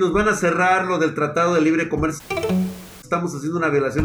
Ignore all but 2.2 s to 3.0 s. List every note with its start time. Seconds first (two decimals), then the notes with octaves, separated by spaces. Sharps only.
2.31 G4
2.37 E4
2.43 A4
2.49 F#3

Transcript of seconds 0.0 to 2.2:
Nos van a cerrar lo del Tratado de Libre Comercio.